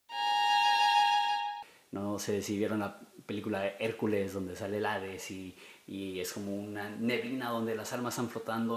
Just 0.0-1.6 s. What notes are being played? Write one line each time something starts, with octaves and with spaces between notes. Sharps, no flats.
G#5 A#5